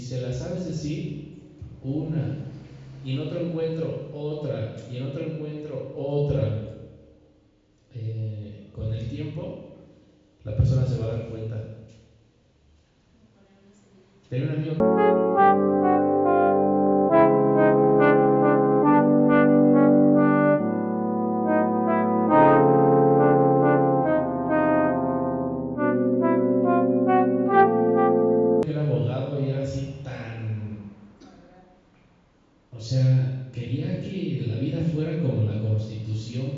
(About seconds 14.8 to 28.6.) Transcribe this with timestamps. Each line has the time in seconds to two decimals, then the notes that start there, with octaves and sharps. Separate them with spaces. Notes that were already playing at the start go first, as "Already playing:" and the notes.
Already playing: A2 F#3 A3 C#4
14.93 G#4
15.36 G2 D3 G3 C4 G4
15.80 F#4
16.22 F4
17.10 C#3 E3 G#3 C4 E4
17.52 D#4
17.96 D4
18.39 D4
18.82 D3 G3 B3 D4
19.26 D4
19.69 C#4
20.12 D4
20.56 A2 F#3 B3
21.42 D#4
21.85 E4
22.29 C#3 F3 A3 C4 D#4
23.15 D4
23.59 D4
24.02 E2 C3 F3 D#4
24.46 D#4
25.75 B2 G3 C4 D4
26.19 E4
26.62 F4
27.05 F#4
27.49 A#2 F3 A3 C4 G4
27.92 G4